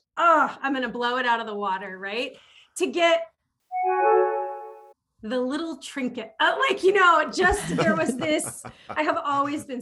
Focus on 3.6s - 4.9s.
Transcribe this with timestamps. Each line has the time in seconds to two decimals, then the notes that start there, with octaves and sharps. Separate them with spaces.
3.71 F#5
3.82 F#4 G#5
4.00 A4 C#5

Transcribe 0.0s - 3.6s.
oh, I'm gonna blow it out of the water, right? To get